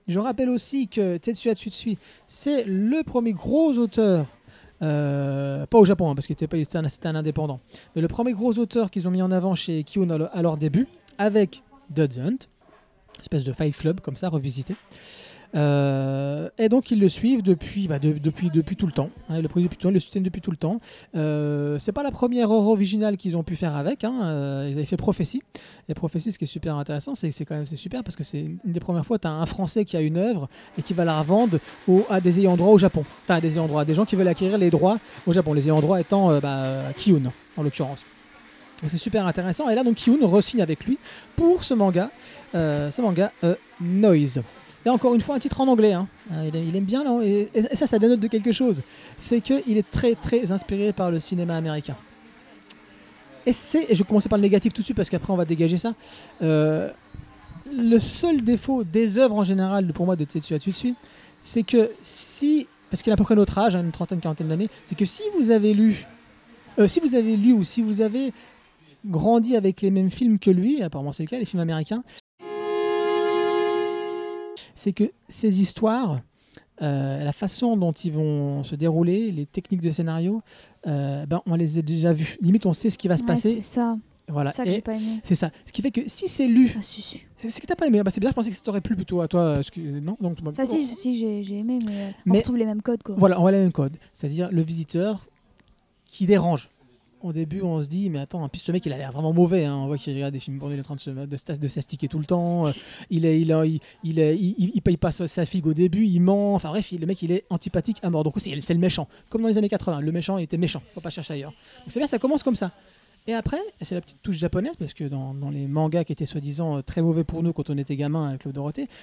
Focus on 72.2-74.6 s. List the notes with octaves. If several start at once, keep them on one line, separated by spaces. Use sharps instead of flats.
F4 G#4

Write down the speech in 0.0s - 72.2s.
Je rappelle aussi que Tetsuya Tsutsui, c'est le premier gros auteur, euh, pas au Japon, hein, parce que c'était un, indépendant, mais le premier gros auteur qu'ils ont mis en avant chez Kiun à, leur- début, avec Dodds Hunt, espèce de Fight Club comme ça, revisité. Euh, et donc ils le suivent depuis, bah, de- depuis, depuis tout le temps. hein, le depuis tout le temps, ils le soutiennent depuis tout le temps. Euh, c'est pas la première œuvre originale qu'ils ont pu faire avec. hein, euh, ils avaient fait Prophétie. Et Prophétie, ce qui est super intéressant, c'est quand même c'est super parce que c'est une des premières fois tu as un Français qui a une œuvre et qui va la revendre au- à des ayants droit au Japon. Enfin, à des ayants droit, à des gens qui veulent acquérir les droits au Japon. Les ayants droit étant euh, bah, Kiyun en l'occurrence. Donc c'est super intéressant. Et là, donc Kiyun re-signe avec lui pour ce manga, ce manga Noise. Et encore une fois, un titre en anglais. hein. Euh, Il, aime bien, là, et, ça, ça dénote de quelque chose. C'est qu'il est très, très inspiré par le cinéma américain. Et c'est, et je commencer par le négatif tout de suite parce qu'après on va dégager ça. Euh, le seul défaut des œuvres en général, pour moi, de Tetsuya Tsutsui, c'est que si, parce qu'il a à peu près notre âge, hein, une trentaine, quarantaine d'années, c'est que si vous avez lu, euh, si vous avez lu ou si vous avez grandi avec les mêmes films que lui, apparemment c'est le cas, les films américains,